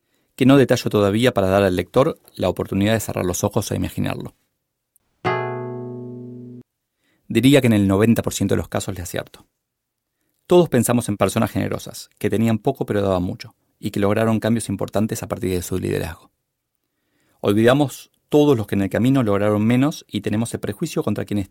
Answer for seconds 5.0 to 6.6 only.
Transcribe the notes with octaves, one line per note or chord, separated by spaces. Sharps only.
B2 A3 G#4 F#5